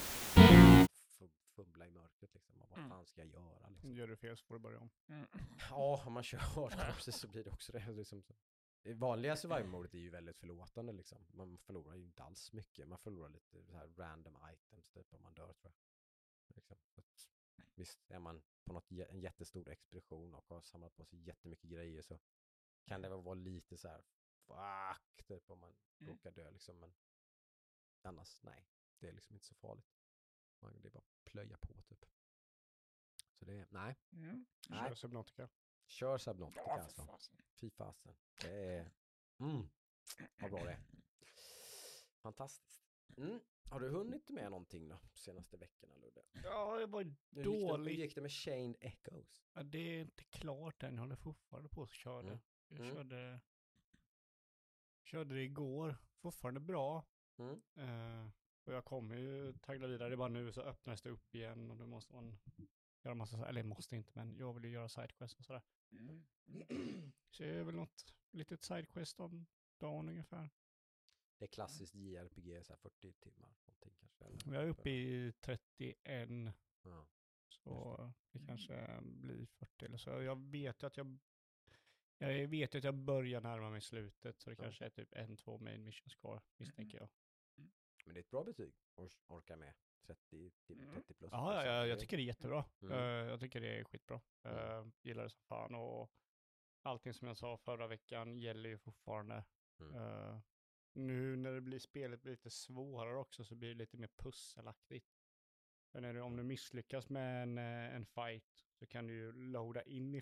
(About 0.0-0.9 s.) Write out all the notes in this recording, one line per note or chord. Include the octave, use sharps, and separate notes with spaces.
F#2 A3 B3 A#4
A#1 F#2 F3